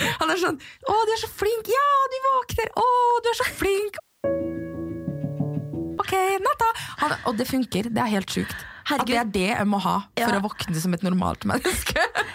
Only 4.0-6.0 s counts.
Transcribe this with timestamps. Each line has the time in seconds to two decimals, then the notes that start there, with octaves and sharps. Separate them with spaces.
4.24 E2 C#5
4.41 E2
4.57 E2
4.74 E2
4.90 E2
5.07 D3
5.24 D3
5.40 D3
5.57 D3
5.73 E2